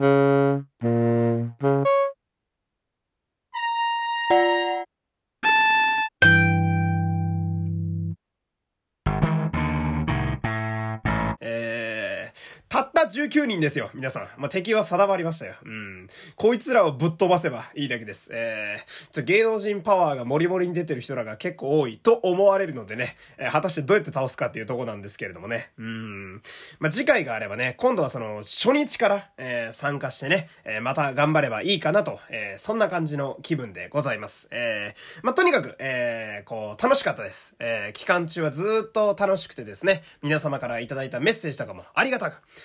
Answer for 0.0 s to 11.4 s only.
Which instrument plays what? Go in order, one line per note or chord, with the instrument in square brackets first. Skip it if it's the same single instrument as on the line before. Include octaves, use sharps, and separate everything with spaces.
[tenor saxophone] C#3
A#2
C#3
C#5
[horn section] A#5
[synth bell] F4 D5 F#5
[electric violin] A5
[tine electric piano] G2 E3 [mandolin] G5
[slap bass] G1
D#3 E3 G#3
D#2 D3
C2 A2 D#3
A2
A1 G#2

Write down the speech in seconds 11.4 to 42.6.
えー、たった19人ですよ、皆さん。まあ敵は定まりましたよ。うん。こいつらをぶっ飛ばせばいいだけです。えー、ちょ、芸能人パワーがモリモリに出てる人らが結構多いと思われるのでね、えー、果たしてどうやって倒すかっていうとこなんですけれどもね。うん。まあ、次回があればね、今度はその、初日から、えー、参加してね、えー、また頑張ればいいかなと、えー、そんな感じの気分でございます。えー、まあ、とにかく、えー、こう、楽しかったです。えー、期間中はずっと楽しくてですね、皆様からいただいたメッセージとかもありがたく、